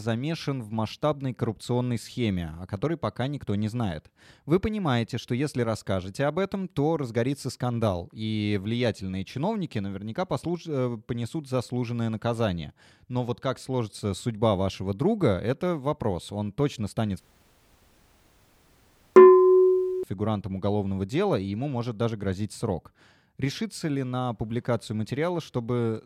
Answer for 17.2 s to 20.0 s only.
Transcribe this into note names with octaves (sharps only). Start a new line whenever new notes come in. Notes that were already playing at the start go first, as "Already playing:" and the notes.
F#4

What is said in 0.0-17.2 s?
замешан в масштабной коррупционной схеме, о которой пока никто не знает. Вы понимаете, что если расскажете об этом, то разгорится скандал, и влиятельные чиновники наверняка послуж... Э, понесут заслуженное наказание. Но вот как сложится судьба вашего друга, это вопрос. Он точно станет